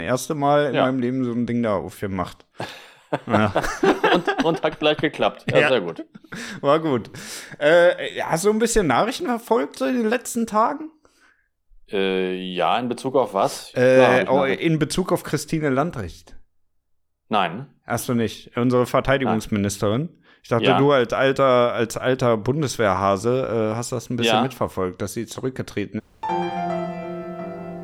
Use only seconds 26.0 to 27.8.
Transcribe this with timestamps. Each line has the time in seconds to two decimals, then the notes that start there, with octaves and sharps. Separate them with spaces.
26.23 A5
26.29 F3 G5
26.42 G5
26.48 F3
26.57 F5
26.65 F3 E5
26.84 F3
27.02 F3
27.21 F3
27.39 G2 E5
27.58 F3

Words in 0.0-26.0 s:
Erste Mal in meinem Leben so ein Ding da aufgemacht. Ja, Und, und hat gleich geklappt. Ja, Ja. sehr gut. war gut. Äh, hast du ein bisschen Nachrichten verfolgt so in den letzten Tagen? Äh, ja, in Bezug auf was? Äh, Klar, oh, in Bezug auf Christine Landrecht. Nein. Hast du nicht? Unsere Verteidigungsministerin. Ich dachte, Ja. du als alter, als alter Bundeswehrhase äh, hast das ein bisschen mitverfolgt, dass sie zurückgetreten